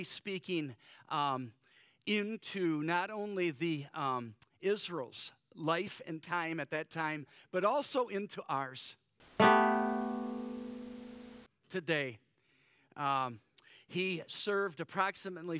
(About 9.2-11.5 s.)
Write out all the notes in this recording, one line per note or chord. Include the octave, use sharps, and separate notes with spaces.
A3 B3 G4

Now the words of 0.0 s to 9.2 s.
speaking um, into not only the um, Israel's life and time at that time, but also into ours